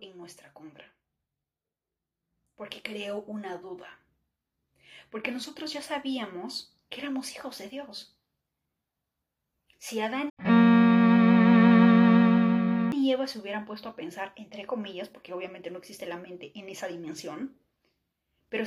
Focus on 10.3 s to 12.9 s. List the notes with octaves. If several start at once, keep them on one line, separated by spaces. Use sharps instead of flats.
F#3 A#3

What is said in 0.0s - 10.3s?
en nuestra contra. Porque creó una duda. Porque nosotros ya sabíamos que éramos hijos de Dios. Si Adán